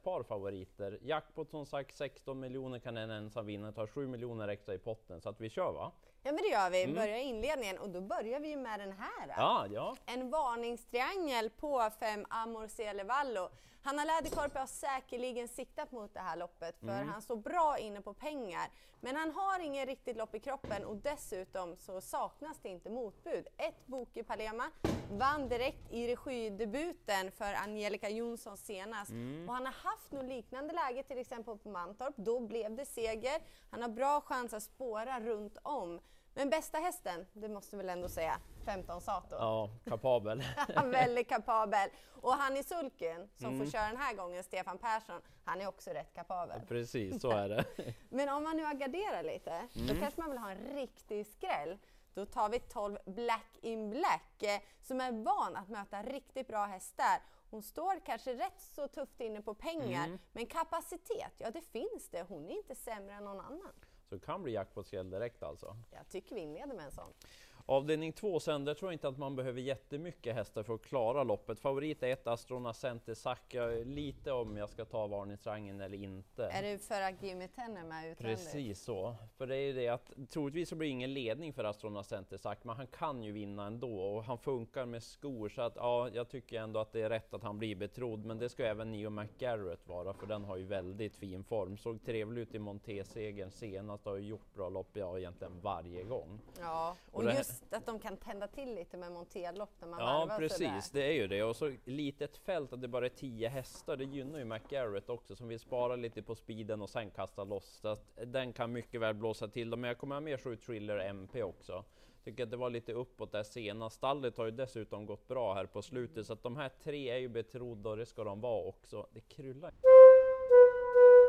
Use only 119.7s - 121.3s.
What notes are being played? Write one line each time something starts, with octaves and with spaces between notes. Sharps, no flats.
C5
B4
B4